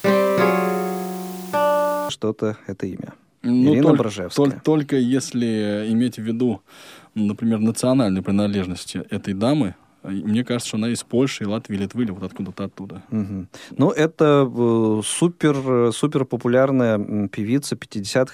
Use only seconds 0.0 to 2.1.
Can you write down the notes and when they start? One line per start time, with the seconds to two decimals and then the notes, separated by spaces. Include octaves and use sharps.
0.04 G3 C4 G4
0.38 F#3 F4 G#4 C#5
1.53 D4